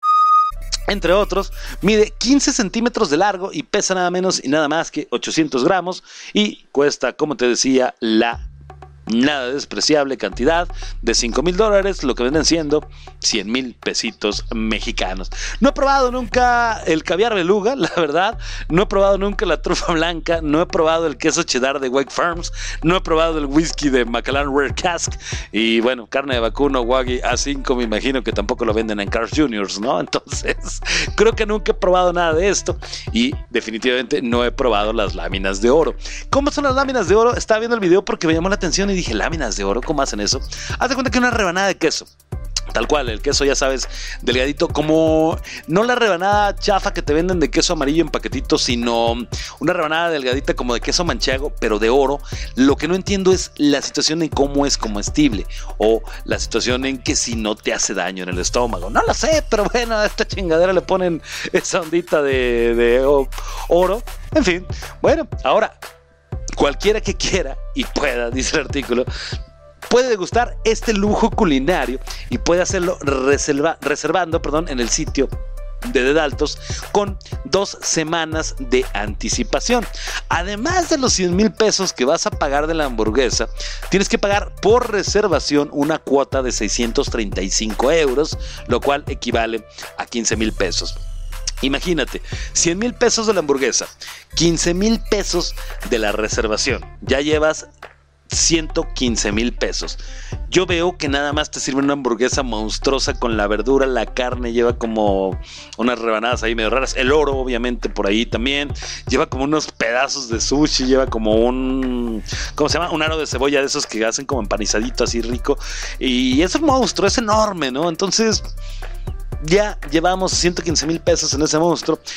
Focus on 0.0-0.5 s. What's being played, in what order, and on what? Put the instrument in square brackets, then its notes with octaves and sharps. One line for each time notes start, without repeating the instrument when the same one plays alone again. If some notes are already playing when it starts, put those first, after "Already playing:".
[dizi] D#6